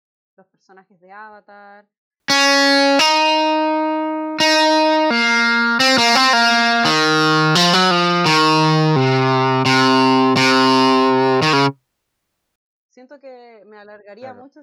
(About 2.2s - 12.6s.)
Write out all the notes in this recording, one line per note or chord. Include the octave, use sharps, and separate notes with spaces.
C#4
D#4
D#4
A#3
C4
A#3
C4
A#3
D#3
F3
F#3
F3
D#3
C3
C3
C3
D#3
C#3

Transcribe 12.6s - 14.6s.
Siento que me alargaría mucho